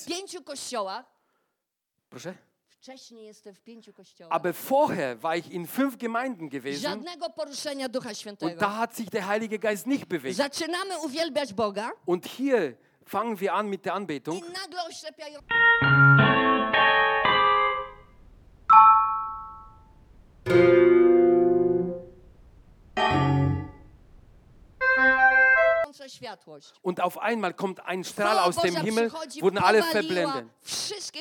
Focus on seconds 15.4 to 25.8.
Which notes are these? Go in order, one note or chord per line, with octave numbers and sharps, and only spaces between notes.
A#4
C#3 F6
A3 C4 E4 A4 C#5
A4 C#5 D#5 G5 G#5
G#4 C5 B5 D6
A5 C#6 E6
B2 F3
A3 G4 D#5 F#5 G#5 A5
F#2 C#3 D#4 B6
C5
C4
G5
C5
E5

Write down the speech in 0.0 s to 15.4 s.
w pięciu kościołach. Proszę? Wcześniej jestem w pięciu kościołach. Aber vorher war ich in fünf Gemeinden gewesen Żadnego poruszenia Ducha und da hat sich der Heilige Geist nicht bewegt. Zaczynamy uwielbiać Boga Und hier fangen wir an mit der Anbetung